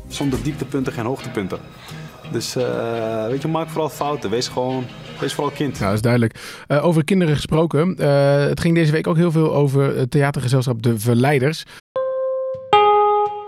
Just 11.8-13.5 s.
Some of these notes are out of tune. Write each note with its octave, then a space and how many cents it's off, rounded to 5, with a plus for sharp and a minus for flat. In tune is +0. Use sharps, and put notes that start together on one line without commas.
C5 +5
G#4 +0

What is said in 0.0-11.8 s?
Zonder dieptepunten geen hoogtepunten. Dus eh, weet je, maak vooral fouten. Wees gewoon, wees vooral kind. Nou, dat is duidelijk. Eh, over kinderen gesproken. eh, het ging deze week ook heel veel over het theatergezelschap De Verleiders.